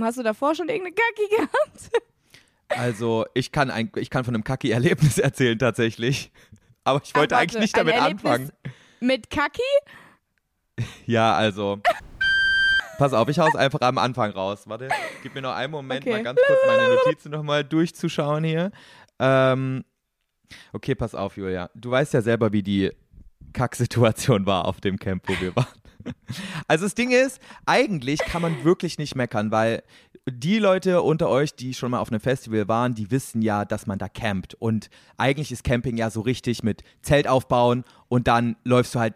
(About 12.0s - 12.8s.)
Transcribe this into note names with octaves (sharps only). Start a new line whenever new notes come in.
G6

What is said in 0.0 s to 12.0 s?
Hast du davor schon irgendeine Kaki gehabt? Also, ich kann, ein, ich kann von einem Kaki-Erlebnis erzählen tatsächlich. Aber ich wollte Ach, eigentlich warte, nicht damit anfangen. Mit Kaki? Ja, also,